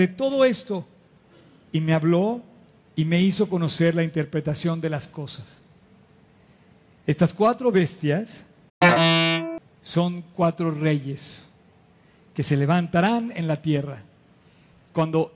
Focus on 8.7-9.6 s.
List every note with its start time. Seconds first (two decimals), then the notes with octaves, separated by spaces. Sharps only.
8.82 F3
8.89 A#2
8.96 E3